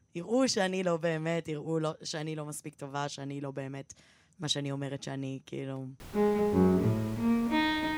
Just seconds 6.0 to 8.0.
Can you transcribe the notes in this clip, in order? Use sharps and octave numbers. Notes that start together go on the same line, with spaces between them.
G#3
F#2
A2
A#3
D#4